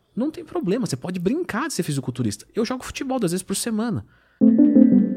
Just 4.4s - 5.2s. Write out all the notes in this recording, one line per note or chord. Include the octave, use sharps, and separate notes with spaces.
A3 C4
B3 D4
A3 C4
G3 B3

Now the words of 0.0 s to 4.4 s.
não tem problema. Você pode brincar de ser fisiculturista. Eu jogo futebol duas vezes por semana.